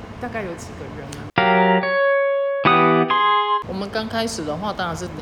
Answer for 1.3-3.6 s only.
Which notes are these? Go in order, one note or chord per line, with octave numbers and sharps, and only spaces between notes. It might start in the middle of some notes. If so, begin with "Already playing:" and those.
F#3 G4 A#4 F5
C#5
E3 B3 G4 F#5 D#6
G#4 C6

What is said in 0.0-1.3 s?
大概有几个人啊？